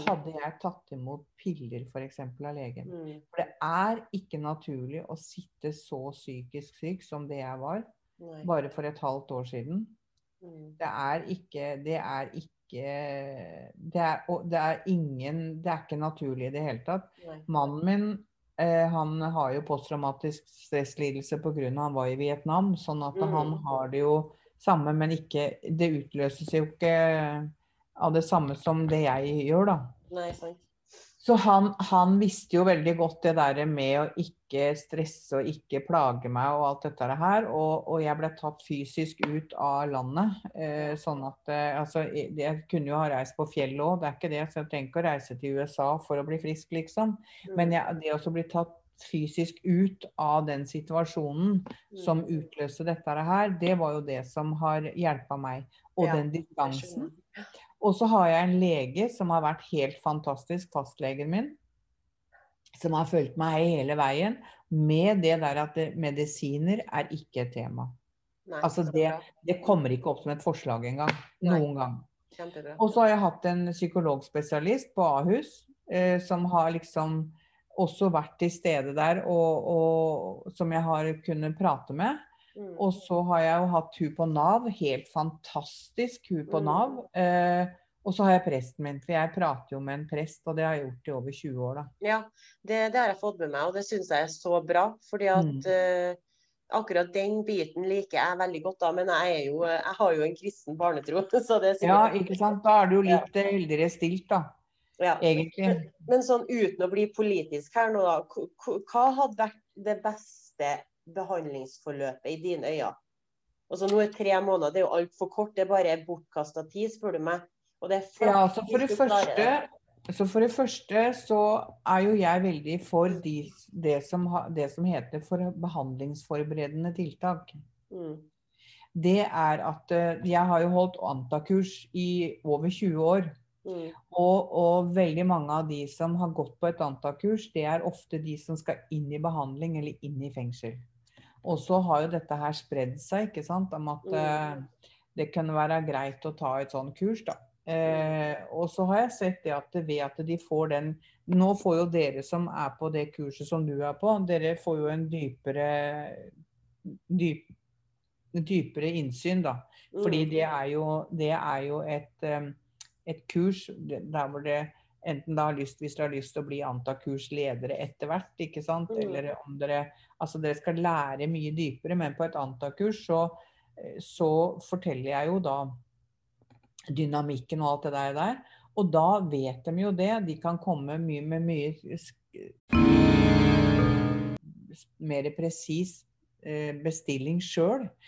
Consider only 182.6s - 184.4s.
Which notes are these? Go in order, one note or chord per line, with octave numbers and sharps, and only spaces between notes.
A1 E2 D3 D#3 G#3 A#3 C4 E4
B2